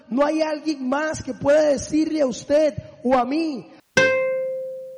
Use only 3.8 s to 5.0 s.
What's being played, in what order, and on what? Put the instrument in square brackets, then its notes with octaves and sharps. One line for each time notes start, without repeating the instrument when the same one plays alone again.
[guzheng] C5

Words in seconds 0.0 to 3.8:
no hay alguien más que pueda decirle a usted o a mí